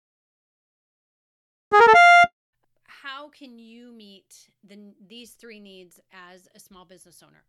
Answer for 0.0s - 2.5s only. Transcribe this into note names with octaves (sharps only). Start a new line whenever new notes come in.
G#4
A#4
A4
F5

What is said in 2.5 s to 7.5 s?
how can you meet the these three needs as a small business owner?